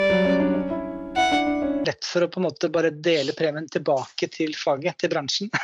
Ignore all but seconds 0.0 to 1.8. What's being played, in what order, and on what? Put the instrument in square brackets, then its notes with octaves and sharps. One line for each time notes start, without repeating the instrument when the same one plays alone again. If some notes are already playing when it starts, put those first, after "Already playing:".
Already playing: [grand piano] G3 [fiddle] D5
[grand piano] F#3
C#4
D4
C#4
E4
[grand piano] E4 [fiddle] F#5
[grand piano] D4
D4
C#4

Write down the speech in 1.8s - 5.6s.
lett for å på en måte bare dele premien tilbake til faget, til bransjen.